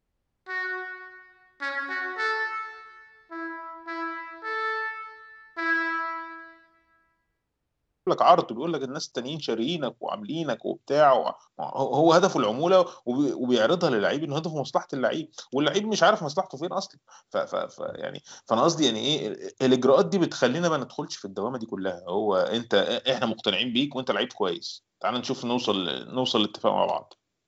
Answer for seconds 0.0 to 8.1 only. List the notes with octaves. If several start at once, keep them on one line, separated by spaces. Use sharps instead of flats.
F#4
C#4
F#4
A4
E4
E4
A4
E4